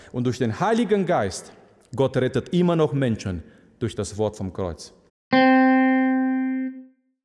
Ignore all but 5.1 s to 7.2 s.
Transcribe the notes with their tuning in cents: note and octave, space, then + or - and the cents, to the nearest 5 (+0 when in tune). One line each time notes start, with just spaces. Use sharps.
C4 -5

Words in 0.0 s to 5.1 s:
Und durch den Heiligen Geist, Gott rettet immer noch Menschen durch das Wort vom Kreuz.